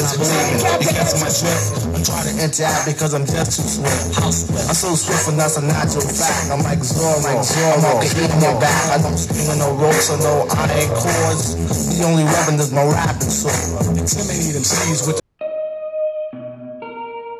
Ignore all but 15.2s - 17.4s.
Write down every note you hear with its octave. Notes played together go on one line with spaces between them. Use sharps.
D#5
B2
A#4